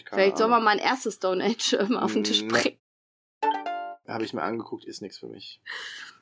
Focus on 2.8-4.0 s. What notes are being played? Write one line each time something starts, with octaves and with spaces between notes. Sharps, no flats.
G3 D4 A4 A5
G4 G5
F4 F5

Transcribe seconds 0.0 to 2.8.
keine Vielleicht soll man Ahnung. mein erstes Stone Age äh, mal auf den Tisch bringen.